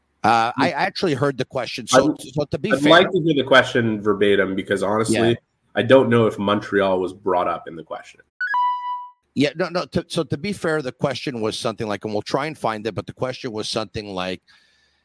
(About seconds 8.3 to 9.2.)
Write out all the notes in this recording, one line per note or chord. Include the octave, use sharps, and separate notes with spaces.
F#6
G#6
B5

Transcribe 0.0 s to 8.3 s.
Uh, I actually heard the question. So, I'd, so to be I'd fair, like to hear the question verbatim because honestly, yeah. I don't know if Montreal was brought up in the question.